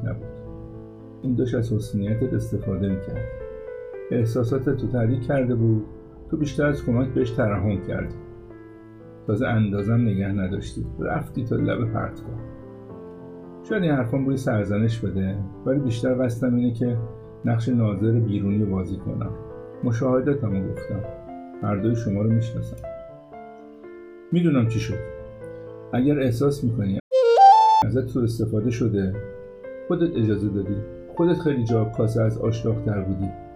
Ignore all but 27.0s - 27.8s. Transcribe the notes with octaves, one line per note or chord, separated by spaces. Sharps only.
C5
A#4
G5
A5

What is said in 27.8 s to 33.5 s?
ازت سوء استفاده شده خودت اجازه دادی. خودت خیلی جا کاسه از آشلاق در بودی.